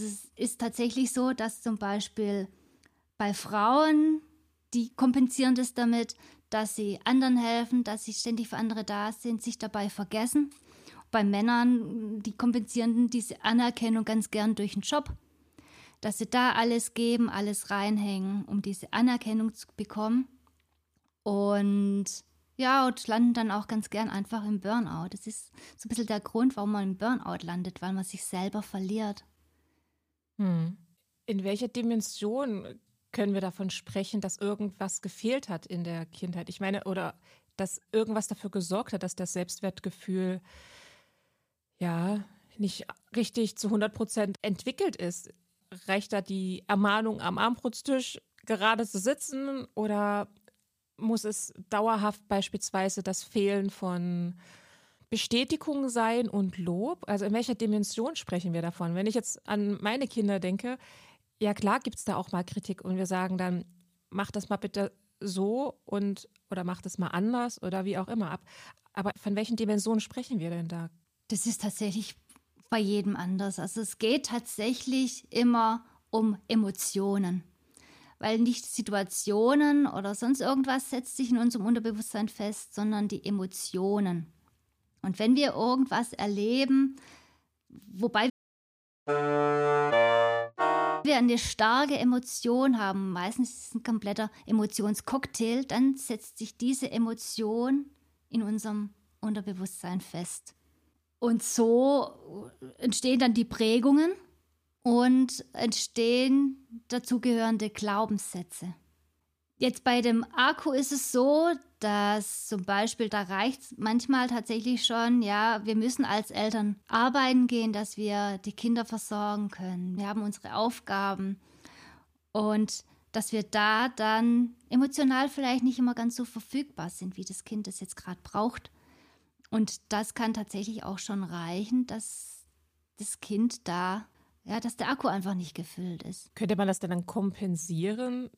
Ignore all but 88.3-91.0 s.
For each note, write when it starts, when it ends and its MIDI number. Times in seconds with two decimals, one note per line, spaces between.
89.09 89.87 50
89.92 90.44 46
89.92 90.44 74
90.59 90.97 51
90.59 90.97 64
90.59 90.97 66
90.59 90.97 75
90.59 90.97 77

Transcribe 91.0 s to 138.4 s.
wir eine starke Emotion haben, meistens ist es ein kompletter Emotionscocktail, dann setzt sich diese Emotion in unserem Unterbewusstsein fest. Und so entstehen dann die Prägungen und entstehen dazugehörende Glaubenssätze. Jetzt bei dem Akku ist es so, dass zum Beispiel da reicht es manchmal tatsächlich schon, ja, wir müssen als Eltern arbeiten gehen, dass wir die Kinder versorgen können. Wir haben unsere Aufgaben und dass wir da dann emotional vielleicht nicht immer ganz so verfügbar sind, wie das Kind es jetzt gerade braucht. Und das kann tatsächlich auch schon reichen, dass das Kind da ja, dass der Akku einfach nicht gefüllt ist. Könnte man das denn dann kompensieren